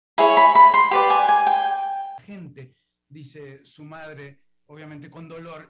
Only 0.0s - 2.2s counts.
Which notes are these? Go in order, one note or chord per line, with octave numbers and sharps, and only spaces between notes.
E4 G#4 C#5 B5
B5
B5
C6
G4 B4 D5 B5
G#5
G#5
G5